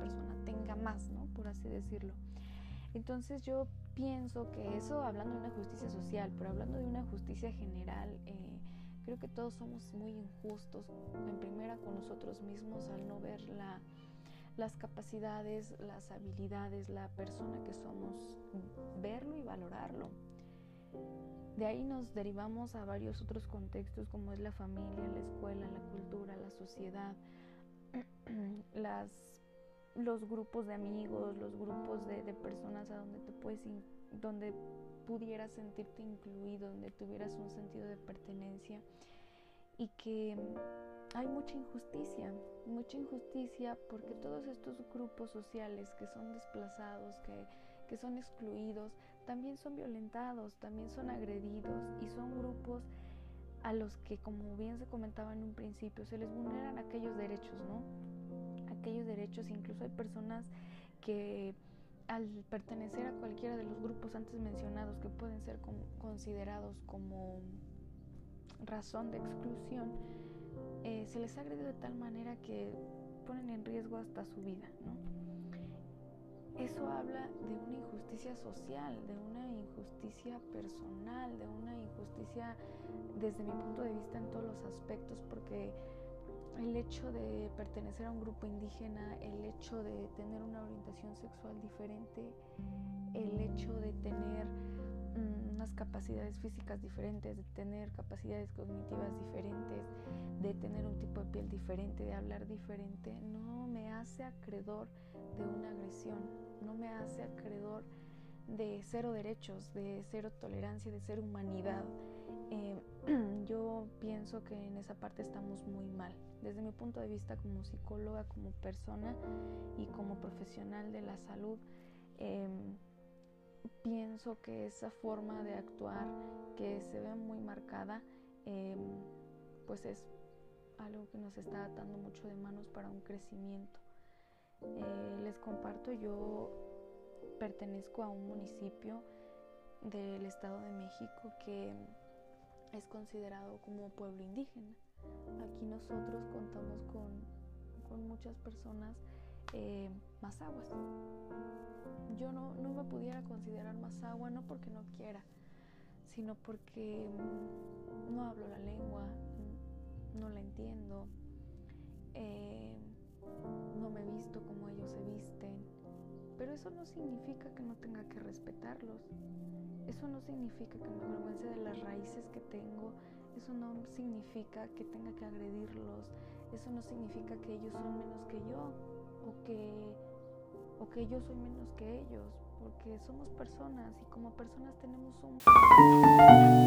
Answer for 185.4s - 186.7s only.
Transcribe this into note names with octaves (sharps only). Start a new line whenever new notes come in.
D6
C#6
C6
B5
D3 A#5
D3 A5
F5
B2 F#5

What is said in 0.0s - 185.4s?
persona tenga más, ¿no? Por así decirlo. Entonces yo pienso que eso, hablando de una justicia social, pero hablando de una justicia general, eh, creo que todos somos muy injustos, en primera con nosotros mismos, al no ver la, las capacidades, las habilidades, la persona que somos, verlo y valorarlo. De ahí nos derivamos a varios otros contextos como es la familia, la escuela, la cultura, la sociedad, las los grupos de amigos, los grupos de, personas a donde te puedes, donde pudieras sentirte incluido, donde tuvieras un sentido de pertenencia y que hay mucha injusticia, mucha injusticia porque todos estos grupos sociales que son desplazados, que, que son excluidos, también son violentados, también son agredidos y son grupos a los que, como bien se comentaba en un principio, se les vulneran aquellos derechos, ¿no? aquellos derechos, incluso hay personas que al pertenecer a cualquiera de los grupos antes mencionados que pueden ser considerados como razón de exclusión, eh, se les ha agredido de tal manera que ponen en riesgo hasta su vida, ¿no? Eso habla de una injusticia social, de una injusticia personal, de una injusticia desde mi punto de vista en todos los aspectos, porque el hecho de pertenecer a un grupo indígena, el hecho de tener una orientación sexual diferente, el hecho de tener capacidades físicas diferentes, de tener capacidades cognitivas diferentes, de tener un tipo de piel diferente, de hablar diferente, no me hace acreedor de una agresión, no me hace acreedor de cero derechos, de cero tolerancia, de cero humanidad. Eh, yo pienso que en esa parte estamos muy mal. Desde mi punto de vista como psicóloga, como persona y como profesional de la salud, em, pienso que esa forma de actuar que se ve muy marcada, em, pues es algo que nos está atando mucho de manos para un crecimiento. Eh, les comparto, yo pertenezco a un municipio del Estado de México que es considerado como pueblo indígena. Aquí nosotros contamos con, muchas personas eh, más aguas. Yo no, me pudiera considerar más agua, no porque no quiera, sino porque mm, no hablo la lengua, no la entiendo, eh, no me visto como ellos se visten, pero eso no significa que no tenga que respetarlos. Eso no significa que me avergüence de las raíces que tengo, eso no significa que tenga que agredirlos, eso no significa que ellos son menos que yo o que, o que yo soy menos que ellos, porque somos personas y como personas tenemos un